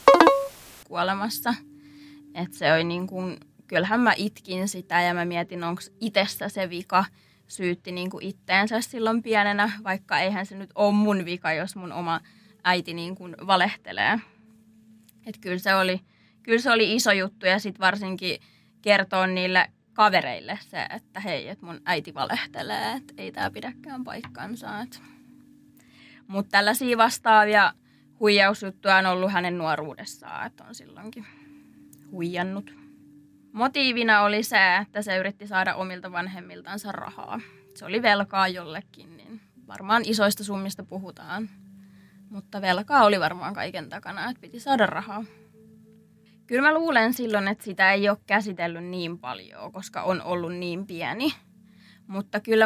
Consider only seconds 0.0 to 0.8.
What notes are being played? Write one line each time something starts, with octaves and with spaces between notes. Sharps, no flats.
C#5
F4
E4
C#5